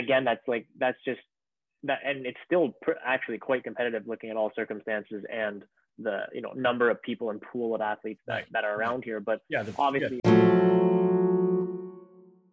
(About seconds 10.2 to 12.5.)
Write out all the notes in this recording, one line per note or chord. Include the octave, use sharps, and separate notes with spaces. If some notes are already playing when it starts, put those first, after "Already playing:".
F3 F#3 A3